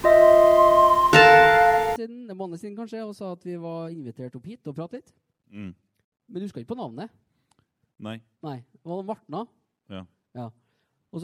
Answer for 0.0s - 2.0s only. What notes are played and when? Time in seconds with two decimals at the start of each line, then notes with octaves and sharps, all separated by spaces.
0.04 F4 D#5 E5 C6
1.13 A4 A#4 F5 A5 F#6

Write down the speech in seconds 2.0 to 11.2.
siden, en måned siden kanskje, og sa at vi var invitert opp hit og prate litt. Mm. Men du husker ikke på navnet? Nei. Nei. Det var Martna. Ja. Ja. Og